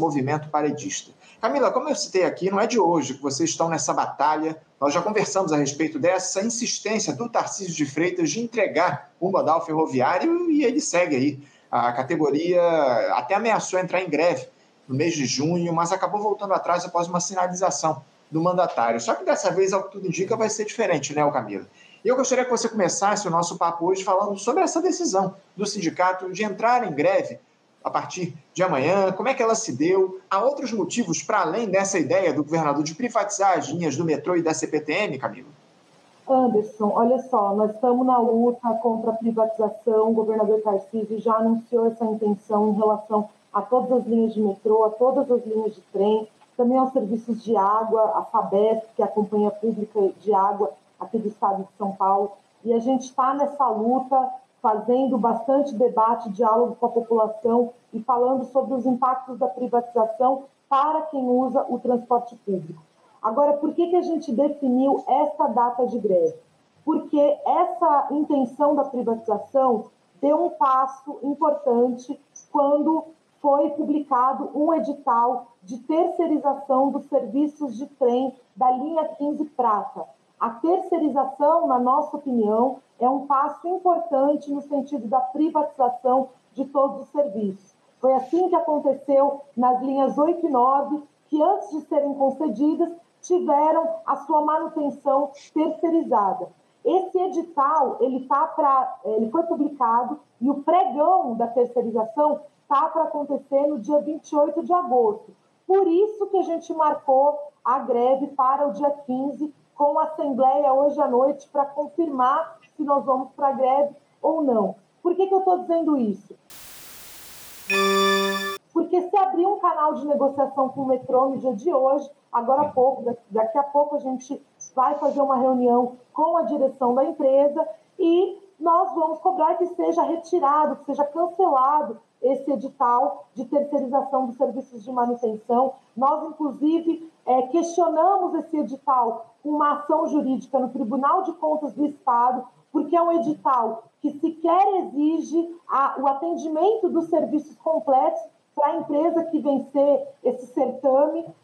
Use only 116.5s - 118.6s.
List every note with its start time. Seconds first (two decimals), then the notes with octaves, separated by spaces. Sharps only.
117.70 G3 D6 A6 D#7